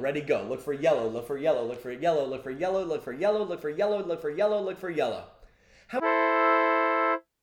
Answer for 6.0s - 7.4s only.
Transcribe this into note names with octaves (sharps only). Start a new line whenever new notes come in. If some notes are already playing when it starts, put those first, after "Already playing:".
E4 A4 C5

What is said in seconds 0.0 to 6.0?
Ready go. Look for yellow, look for yellow, look for yellow, look for yellow, look for yellow, look for yellow, look for yellow, look for yellow. How